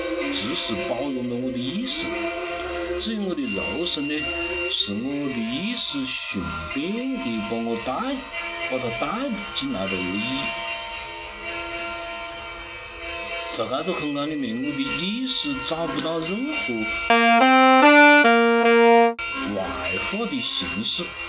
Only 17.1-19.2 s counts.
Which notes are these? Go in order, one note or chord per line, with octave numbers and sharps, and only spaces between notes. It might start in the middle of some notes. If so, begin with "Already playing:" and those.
Already playing: A#3
C4
D4
A#3
A#3